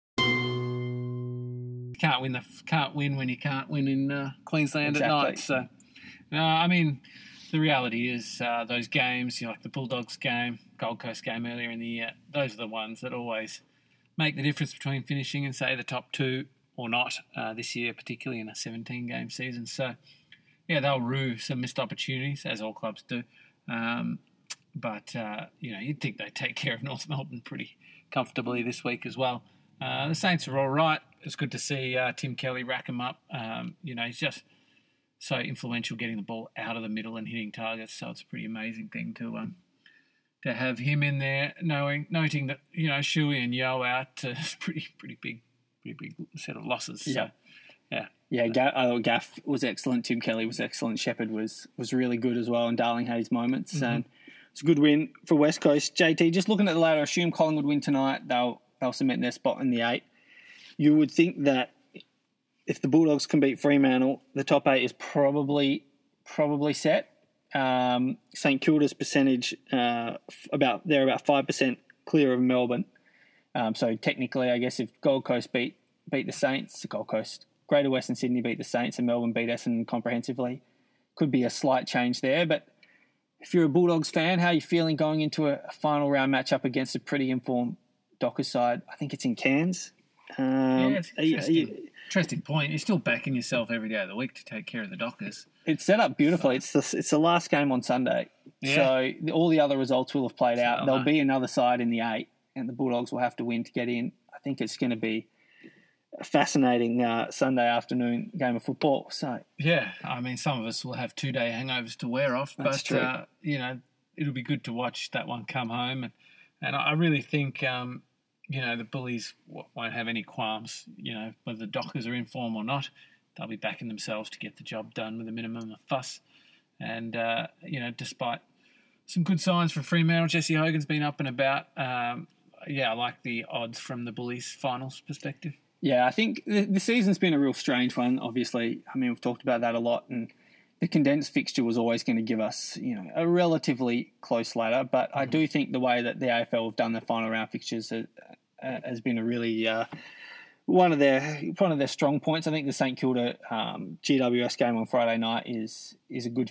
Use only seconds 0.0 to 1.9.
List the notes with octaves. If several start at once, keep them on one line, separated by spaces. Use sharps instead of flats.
B2 C6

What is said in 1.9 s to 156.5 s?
Can't win the can't win when you can't win in uh, Queensland Exactly. at night. So, no, I mean, the reality is uh, those games, you know, like the Bulldogs game, Gold Coast game earlier in the year, those are the ones that always make the difference between finishing and say the top two or not uh, this year, particularly in a 17 game season. So, yeah, they'll rue some missed opportunities, as all clubs do. Um, but uh, you know, you'd think they'd take care of North Melbourne pretty comfortably this week as well. Uh, the Saints are all right. It's good to see uh, Tim Kelly rack them up. Um, you know, he's just so influential getting the ball out of the middle and hitting targets. So it's a pretty amazing thing to um, to have him in there. Knowing noting that you know Shuey and Yeo out, uh, pretty pretty big pretty big set of losses. So, Yeah. yeah. Yeah, I thought Gaff was excellent. Tim Kelly was excellent. Sheppard was was really good as well. And Darling had his moments. Mm-hmm. And it's a good win for West Coast. JT, just looking at the ladder, I assume Collingwood win tonight. They'll they'll cement their spot in the eight. You would think that if the Bulldogs can beat Fremantle, the top eight is probably probably set. Um, St Kilda's percentage uh, f- about they're about five percent clear of Melbourne. Um, so technically, I guess if Gold Coast beat beat the Saints, the Gold Coast, Greater Western Sydney beat the Saints, and Melbourne beat Essendon comprehensively, could be a slight change there. But if you're a Bulldogs fan, how are you feeling going into a, a final round matchup against a pretty informed Dockers side? I think it's in Cairns. Um, Yeah, it's are you- you- Interesting point. You're still backing yourself every day of the week to take care of the Dockers. It's set up beautifully. It's the it's the last game on Sunday, Yeah. so the- all the other results will have played out. I There'll be another side in the eight, and the Bulldogs will have to win to get in. I think it's going to be a fascinating uh, Sunday afternoon game of football. So Yeah, I mean, some of us will have two day hangovers to wear off, That's but true. Uh, you know, it'll be good to watch that one come home, and and I really think um, you know the bullies w- won't have any qualms. You know, whether the Dockers are in form or not, they'll be backing themselves to get the job done with a minimum of fuss. And uh, you know, despite some good signs from Fremantle, Jesse Hogan's been up and about. Um, yeah, I like the odds from the bullies finals perspective. Yeah, I think the, the season's been a real strange one. Obviously, I mean we've talked about that a lot, and the condensed fixture was always going to give us, you know, a relatively close ladder. But I do think the way that the AFL have done their final round fixtures uh, uh, has been a really uh, one of their one of their strong points. I think the St Kilda um, GWS game on Friday night is is a good